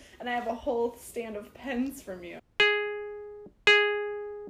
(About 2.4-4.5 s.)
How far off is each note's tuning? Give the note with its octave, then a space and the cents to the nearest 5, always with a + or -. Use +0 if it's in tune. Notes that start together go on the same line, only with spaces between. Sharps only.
G#4 +0
G#4 -5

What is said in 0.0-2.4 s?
and I have a whole stand of pens from you.